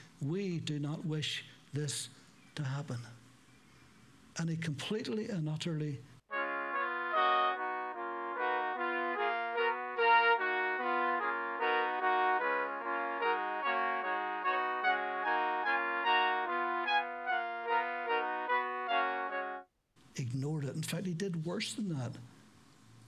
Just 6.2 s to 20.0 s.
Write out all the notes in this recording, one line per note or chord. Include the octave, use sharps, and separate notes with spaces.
G#3 C#4 F4 C#5
B3 F4 C#5
A#3 C#4 F#4 D#5
B3 D#4 F#4
A#3 C#4 F4
A#3 D#4 F#4 B4
B3 F4
A#3 F4 G#4
B3 F#4 A#4
A#3 F4 A#4
A#3 D#4 F#4
B3 F4
A#3 C#4 F4 G#4
B3 D#4 F#4 A#4
A#3 D#4 F#4
G#3 C#4 F4 B4
A#3 C#4 F4
G#3 D#4 F#4 A#4
A#3 C#4 F#4 C#5
G#3 D#4 F#4 C#5
B3 D#4 F#4 C#5
G#3 C#4 F#4 F#5
A#3 D#4 F#4 G#5
A#3 C#4 F4 G#5
A#3 D#4 F#4 A#5
B3 F4
B3 F4 G#5
A#3 F4 F#5
B3 F4 A#4
B3 D#4 F#4 A#4
B3 F#4 B4
A#3 C#4 F#4 F5
G#3 C#4 F#4 C#5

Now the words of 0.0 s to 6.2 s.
We do not wish this to happen. And he completely and utterly